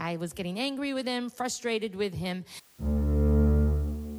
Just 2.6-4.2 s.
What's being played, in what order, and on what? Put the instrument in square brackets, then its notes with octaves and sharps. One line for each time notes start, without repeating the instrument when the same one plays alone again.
[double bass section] D2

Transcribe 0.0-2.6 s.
I was getting angry with him, frustrated with him,